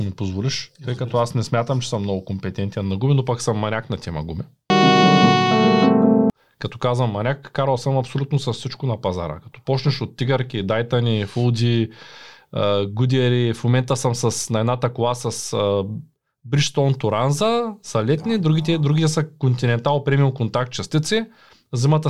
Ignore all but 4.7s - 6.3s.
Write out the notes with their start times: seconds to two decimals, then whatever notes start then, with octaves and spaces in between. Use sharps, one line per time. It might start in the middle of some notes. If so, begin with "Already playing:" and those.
Already playing: D#3 G3 F#4
4.83 C3 D#3
4.98 G3
5.03 D3 F#3
5.23 A#2 D3
5.51 A3
5.63 G3 A#3
5.82 A3 C4
6.02 A3 C4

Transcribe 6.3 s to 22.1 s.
Като казвам маняк, карал съм абсолютно с всичко на пазара. Като почнеш от тигарки, дайтани, фулди, гудиери, в момента съм с, на едната кола с Бриштон Туранза са летни, другите, другите са Continental премиум контакт частици. Зимата